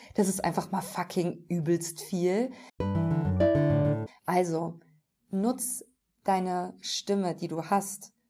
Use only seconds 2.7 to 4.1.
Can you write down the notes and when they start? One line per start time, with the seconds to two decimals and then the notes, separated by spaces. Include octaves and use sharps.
2.80 G2 B4
2.95 E3
3.11 D3
3.25 F#2
3.40 E4 D5
3.55 D3
3.70 A2
3.85 A2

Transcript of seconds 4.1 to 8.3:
Also, nutz deine Stimme, die du hast